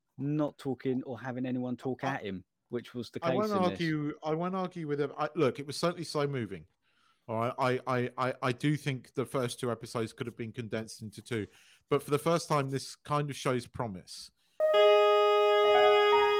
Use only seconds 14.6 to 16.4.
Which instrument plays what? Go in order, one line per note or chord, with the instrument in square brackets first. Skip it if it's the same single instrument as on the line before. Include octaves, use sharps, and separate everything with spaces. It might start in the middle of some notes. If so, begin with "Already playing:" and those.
Already playing: [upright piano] D#5
[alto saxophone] G#4
[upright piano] D#5
F#5
A#5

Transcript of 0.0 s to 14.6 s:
not talking or having anyone talk I- at him. which was the case. I won't in this. argue. I won't argue with him. I, look, it was certainly slow moving. All right, I, I, I, I do think the first two episodes could have been condensed into two, but for the first time, this kind of shows promise.